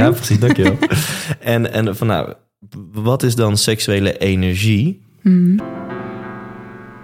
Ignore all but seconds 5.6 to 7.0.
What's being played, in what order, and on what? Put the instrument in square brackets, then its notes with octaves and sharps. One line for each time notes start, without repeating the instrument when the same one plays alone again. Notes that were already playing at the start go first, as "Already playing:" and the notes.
Already playing: [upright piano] A2 [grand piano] C3 F3 C4 E4
[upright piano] G2
B2
A2
B2